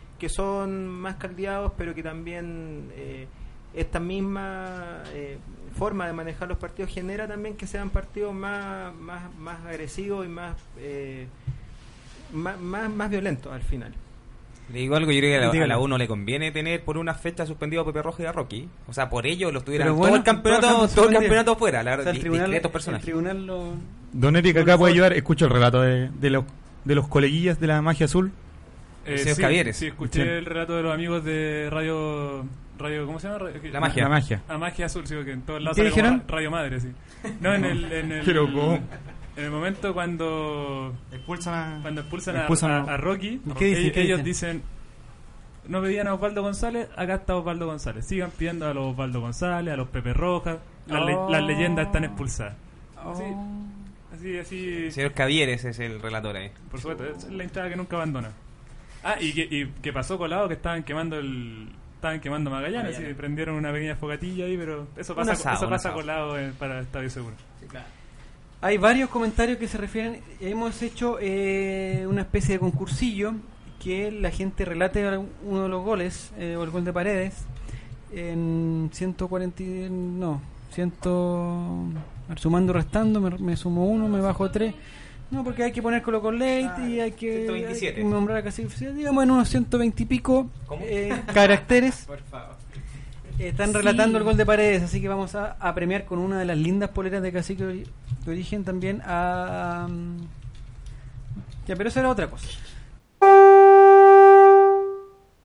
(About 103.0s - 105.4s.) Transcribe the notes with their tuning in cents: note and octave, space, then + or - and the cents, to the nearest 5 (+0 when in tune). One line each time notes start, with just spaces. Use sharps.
G4 +0